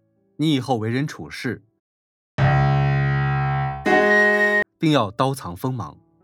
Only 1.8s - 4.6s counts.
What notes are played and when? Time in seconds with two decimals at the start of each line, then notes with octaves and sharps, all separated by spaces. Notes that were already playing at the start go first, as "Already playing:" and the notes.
2.38 C#2
3.86 G#3 F#4 A#6
4.02 A#6